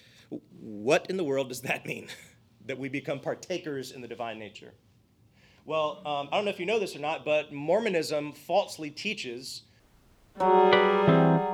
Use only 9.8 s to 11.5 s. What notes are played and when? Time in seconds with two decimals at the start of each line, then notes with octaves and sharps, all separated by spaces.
10.40 F#3 G3 G#4
10.73 B4 D5
11.07 E3 C4